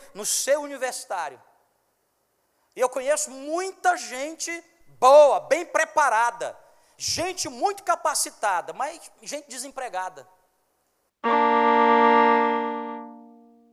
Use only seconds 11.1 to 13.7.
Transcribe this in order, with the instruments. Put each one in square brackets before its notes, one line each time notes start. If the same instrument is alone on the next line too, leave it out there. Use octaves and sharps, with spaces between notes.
[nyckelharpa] A#3 D4